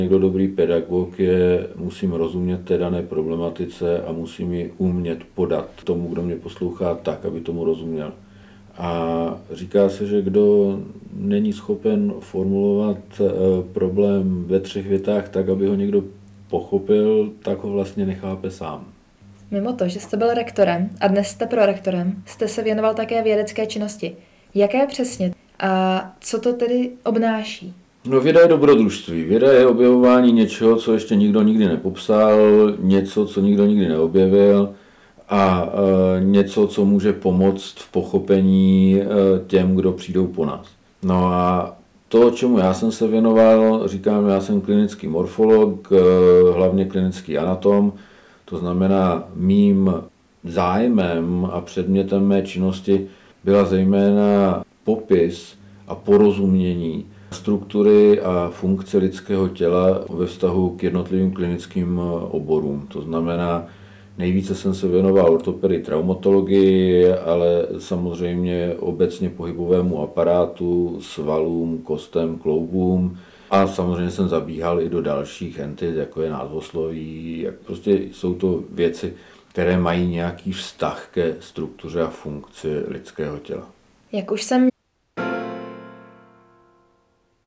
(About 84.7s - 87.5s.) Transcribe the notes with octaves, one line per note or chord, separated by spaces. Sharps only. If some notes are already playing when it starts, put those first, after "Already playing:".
A#2 F#3 A3 C4 F4 F6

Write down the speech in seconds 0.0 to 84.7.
někdo dobrý pedagog, je musím rozumět té dané problematice a musím ji umět podat tomu, kdo mě poslouchá tak, aby tomu rozuměl. A říká se, že kdo není schopen formulovat eh, problém ve třech větách tak, aby ho někdo pochopil, tak ho vlastně nechápe sám. Mimo to, že jste byl rektorem a dnes jste prorektorem, jste se věnoval také vědecké činnosti. Jaké přesně a co to tedy obnáší? No věda je dobrodružství. Věda je objevování něčeho, co ještě nikdo nikdy nepopsal, něco, co nikdo nikdy neobjevil a e, něco, co může pomoct v pochopení e, těm, kdo přijdou po nás. No a to, čemu já jsem se věnoval, říkám, já jsem klinický morfolog, e, hlavně klinický anatom, to znamená mým zájmem a předmětem mé činnosti byla zejména popis a porozumění struktury a funkce lidského těla ve vztahu k jednotlivým klinickým oborům. To znamená, nejvíce jsem se věnoval ortopedii, traumatologii, ale samozřejmě obecně pohybovému aparátu, svalům, kostem, kloubům. A samozřejmě jsem zabíhal i do dalších entit, jako je názvosloví. Jak prostě jsou to věci, které mají nějaký vztah ke struktuře a funkci lidského těla. Jak už jsem